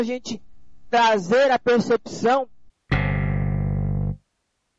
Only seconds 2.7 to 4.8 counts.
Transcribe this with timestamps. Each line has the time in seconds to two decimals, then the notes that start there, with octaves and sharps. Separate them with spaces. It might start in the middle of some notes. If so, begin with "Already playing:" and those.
2.92 G1 C3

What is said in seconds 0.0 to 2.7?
gente trazer a percepção